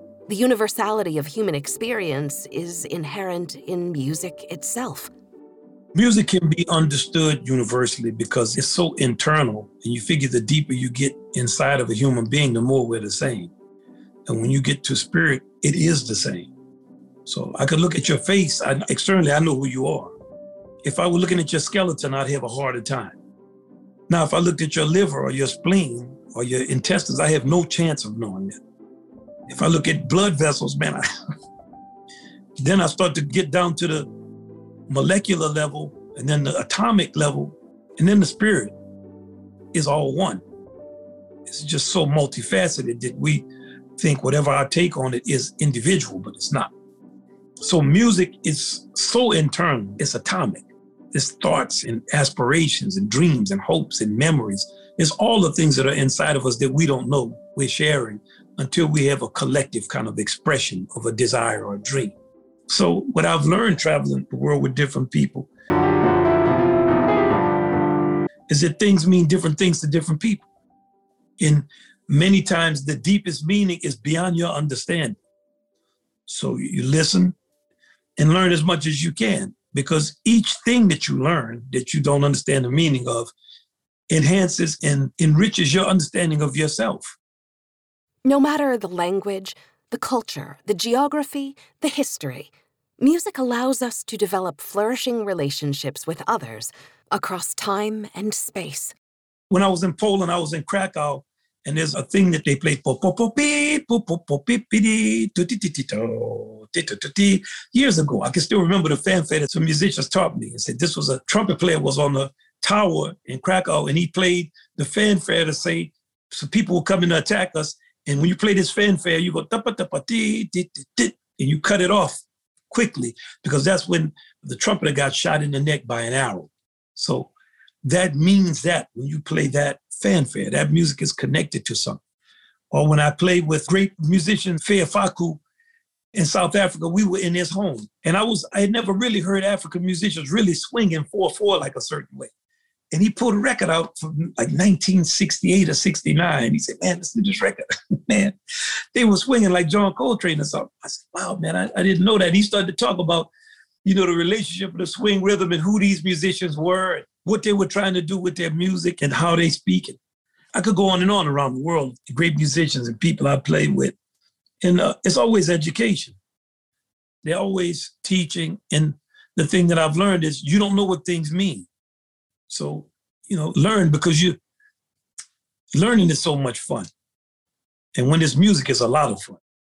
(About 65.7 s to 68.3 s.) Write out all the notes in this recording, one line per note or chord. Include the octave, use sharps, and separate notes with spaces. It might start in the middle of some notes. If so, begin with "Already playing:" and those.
Already playing: F#2 D3 F3 F#4
G4
F#2 D3 F3 F#4
E4
E2 C3 F3 E4
F4
E4
E2 C3 F3 D#4
E4
G#4
G4
G2 D3 F3
G2 D3 F3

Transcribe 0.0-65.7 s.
The universality of human experience is inherent in music itself. Music can be understood universally because it's so internal, and you figure the deeper you get inside of a human being, the more we're the same. And when you get to spirit, it is the same. So I could look at your face, I, externally, I know who you are. If I were looking at your skeleton, I'd have a harder time. Now, if I looked at your liver or your spleen or your intestines, I have no chance of knowing that. If I look at blood vessels, man, I, then I start to get down to the molecular level and then the atomic level, and then the spirit is all one. It's just so multifaceted that we think whatever our take on it is individual, but it's not. So music is so internal, it's atomic. It's thoughts and aspirations and dreams and hopes and memories. It's all the things that are inside of us that we don't know we're sharing until we have a collective kind of expression of a desire or a dream. So, what I've learned traveling the world with different people